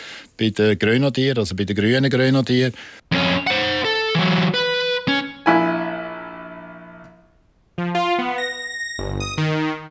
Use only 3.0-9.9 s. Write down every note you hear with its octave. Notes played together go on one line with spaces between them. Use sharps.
F2 C#4
C5 F#5
A4
E3 F#3
B4
C#4
A#1 E4 G#5
F3
F4
B3
A#6
G1
D#6
D#3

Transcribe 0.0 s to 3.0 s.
bei den Grenadier, also bei den grünen Grenadier.